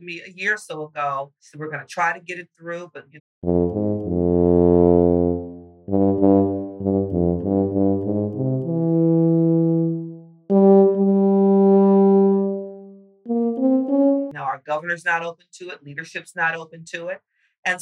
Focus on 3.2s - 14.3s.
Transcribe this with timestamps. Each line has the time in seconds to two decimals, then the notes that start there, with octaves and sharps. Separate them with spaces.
3.43 F2
3.73 G#2
4.04 F2
5.89 G2
6.20 G2
6.81 G2
7.12 F2
7.43 G2
7.73 G2
8.04 G#2
8.35 C3
8.66 E3
10.50 G3
10.97 G3
13.28 A#3
13.58 C4
13.89 C#4